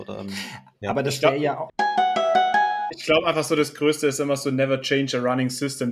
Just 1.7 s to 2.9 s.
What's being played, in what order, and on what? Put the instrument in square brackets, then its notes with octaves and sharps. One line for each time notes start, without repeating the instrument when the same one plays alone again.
[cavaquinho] G#5
F#5
E5
F#5
G#5